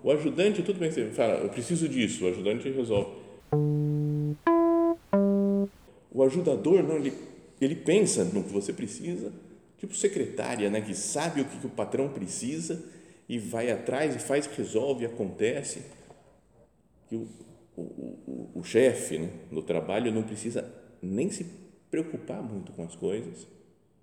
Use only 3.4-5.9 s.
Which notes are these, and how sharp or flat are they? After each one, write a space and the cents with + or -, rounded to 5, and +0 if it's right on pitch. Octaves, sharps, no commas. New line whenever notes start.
D3 +20
E4 +30
G3 +25